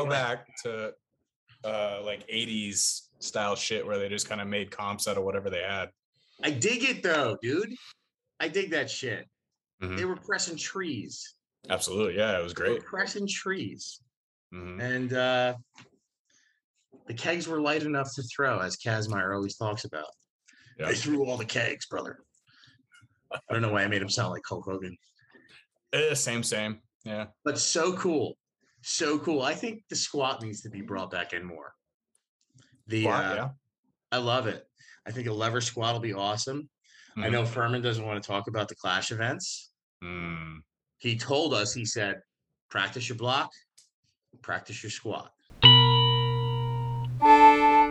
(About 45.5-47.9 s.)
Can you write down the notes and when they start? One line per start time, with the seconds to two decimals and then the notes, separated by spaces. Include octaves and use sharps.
45.64 B2 A#4 B5
47.22 D4 A4 A5